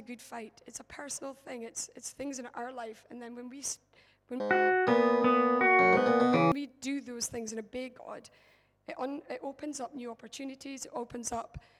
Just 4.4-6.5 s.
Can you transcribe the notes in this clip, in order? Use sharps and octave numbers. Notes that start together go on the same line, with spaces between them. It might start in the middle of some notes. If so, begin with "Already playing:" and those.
Already playing: G#2
F#4
A#2 B3
B3
F#4
F#2
G#2 B3
A#2
B2
C#3 E3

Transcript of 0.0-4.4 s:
good fight, it's a personal thing. It's, it's things in our life. And then when we, when